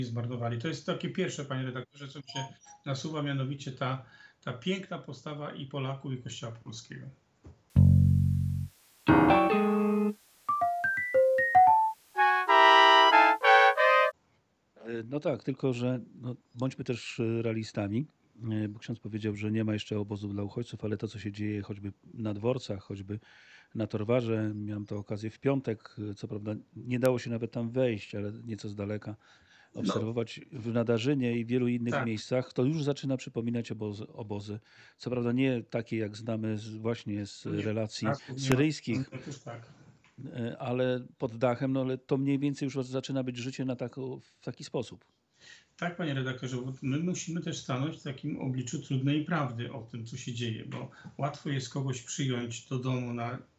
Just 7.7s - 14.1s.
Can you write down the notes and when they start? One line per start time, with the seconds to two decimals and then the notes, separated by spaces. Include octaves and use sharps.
7.76 F#1
9.08 D#1 E2 C#3 D#4
9.30 F#3 E4 D5 G5 C#6
9.50 G#3 G#4 A4
10.49 D6
10.61 F5
10.84 G6
10.97 B6
11.14 C5
11.38 A#6
11.55 F#5
11.67 A5
12.17 F#4 G#5
12.47 E4 G4 A#4 E5 A#5 B5
13.10 D#4 E4 A4 F5 G#5 A5
13.43 A4 B4 C#5 G5
13.76 C5 D5 D#5